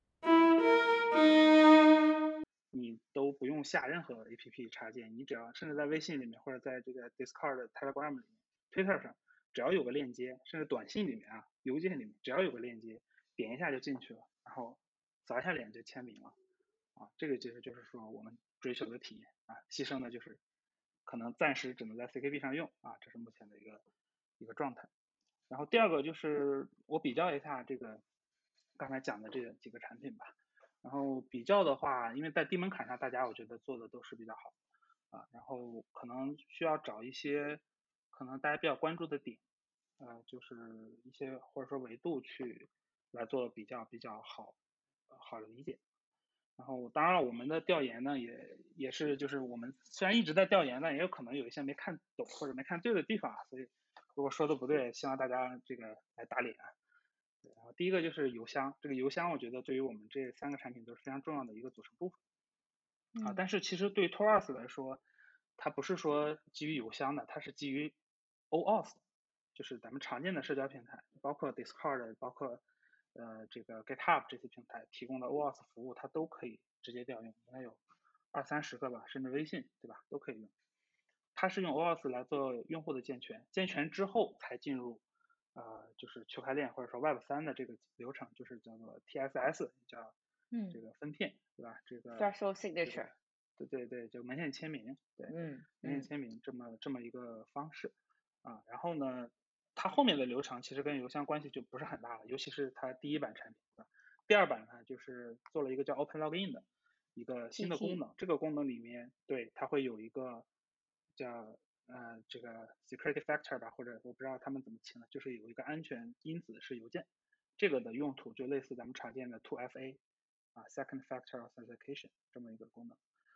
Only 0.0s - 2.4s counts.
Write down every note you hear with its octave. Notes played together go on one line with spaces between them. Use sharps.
E4
A#4
D#4